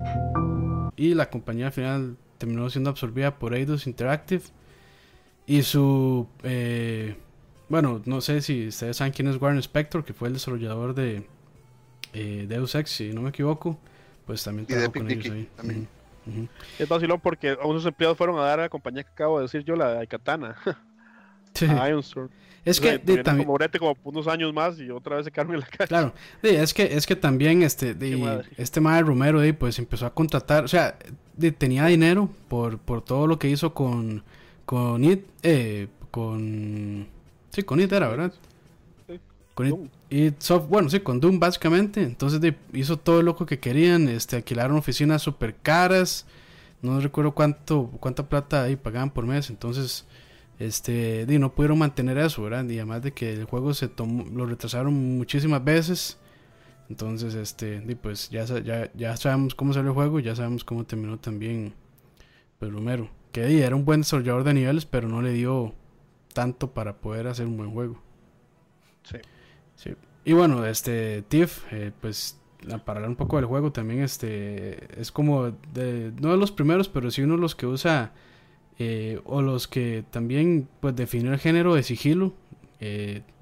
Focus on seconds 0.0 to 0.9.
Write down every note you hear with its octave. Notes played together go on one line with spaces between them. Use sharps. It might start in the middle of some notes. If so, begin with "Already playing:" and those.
Already playing: E1 F5
E1
E3 D6
E1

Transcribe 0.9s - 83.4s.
Y la compañía al final terminó siendo absorbida por Eidos Interactive. Y su... bueno, no sé si ustedes saben quién es Warren Spector, que fue el desarrollador de Deus Ex, si no me equivoco. Pues también trabajó con ellos ahí. Es vacilón porque unos empleados fueron a dar a la compañía que acabo de decir yo, la de Katana. Sí. Es que también como como unos años más y otra vez se quedaron en la calle. Claro, es que es que también este de, este madre Romero pues empezó a contratar, o sea, tenía dinero por, por todo lo que hizo con con It, eh, con sí, con It era, ¿verdad? Con It, soft, bueno, sí, con Doom básicamente. Entonces hizo todo lo que querían. Este, alquilaron oficinas super caras. No recuerdo cuánto, cuánta plata ahí pagaban por mes. Entonces, este, no pudieron mantener eso, ¿verdad? Y además de que el juego se tomó, lo retrasaron muchísimas veces. Entonces, este, y pues ya, ya, ya sabemos cómo salió el juego, ya sabemos cómo terminó también Pelumero. Que era un buen desarrollador de niveles, pero no le dio tanto para poder hacer un buen juego. Sí. Y bueno, este Tiff, eh, pues para hablar un poco del juego también, este es como de, no de los primeros, pero sí uno de los que usa eh, o los que también pues definió el género de sigilo, eh,